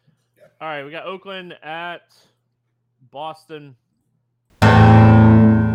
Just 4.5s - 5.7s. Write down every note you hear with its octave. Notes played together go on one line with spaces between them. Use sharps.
E2 A2 C4